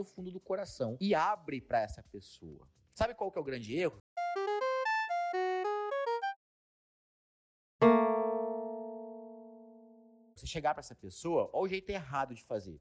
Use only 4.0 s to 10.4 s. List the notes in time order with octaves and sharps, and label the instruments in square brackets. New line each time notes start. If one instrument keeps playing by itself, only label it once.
[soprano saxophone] F5
G4
G#4
C5
A5
F5
F#4
G#4
C#5
A#4
G5
[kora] A3 A#3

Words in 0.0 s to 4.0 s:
fundo do coração e abre para essa pessoa. Sabe qual que é o grande erro?